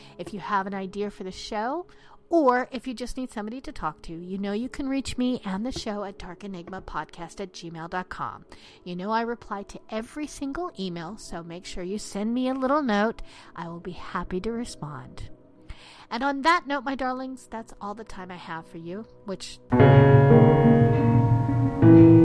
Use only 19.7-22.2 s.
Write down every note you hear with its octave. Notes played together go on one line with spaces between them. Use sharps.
B2
A#2 C#3
A#2
A#2
D#3 A#3
C#4
A#3
A#2
C#4
A#2
A#2
C#4
C#4
A#2 E3
A#2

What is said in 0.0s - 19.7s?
If you have an idea for the show or if you just need somebody to talk to, you know you can reach me and the show at darkenigmapodcast at gmail.com. You know I reply to every single email, so make sure you send me a little note. I will be happy to respond. And on that note, my darlings, that's all the time I have for you, which